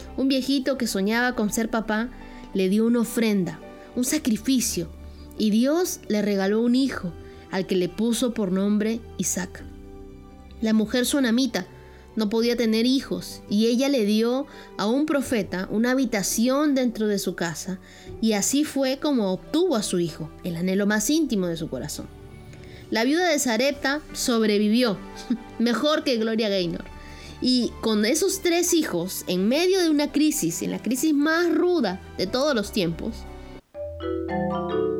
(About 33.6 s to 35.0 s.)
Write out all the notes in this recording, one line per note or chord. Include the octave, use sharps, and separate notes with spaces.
E2 D5
E4 F#4 B4
E3 G3 C5 F#5 A5 A6
F4 F5 B5 D6
A#2 D#4 F#4 A4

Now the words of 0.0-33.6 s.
un viejito que soñaba con ser papá, le dio una ofrenda, un sacrificio, y Dios le regaló un hijo, al que le puso por nombre Isaac. La mujer sunamita, no podía tener hijos y ella le dio a un profeta una habitación dentro de su casa y así fue como obtuvo a su hijo, el anhelo más íntimo de su corazón. La viuda de Zarepta sobrevivió, mejor que Gloria Gaynor. Y con esos tres hijos, en medio de una crisis, en la crisis más ruda de todos los tiempos,